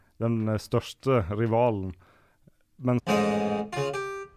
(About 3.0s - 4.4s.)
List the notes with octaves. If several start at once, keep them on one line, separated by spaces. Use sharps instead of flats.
A1 F2 G#2 G#3 D#4 D#5
C#3 F4
G4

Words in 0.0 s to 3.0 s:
den største rivalen. Men